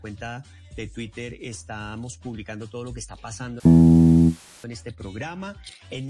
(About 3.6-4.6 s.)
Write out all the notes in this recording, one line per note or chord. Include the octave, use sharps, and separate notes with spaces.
E2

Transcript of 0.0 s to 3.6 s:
cuenta de Twitter, estamos publicando todo lo que está pasando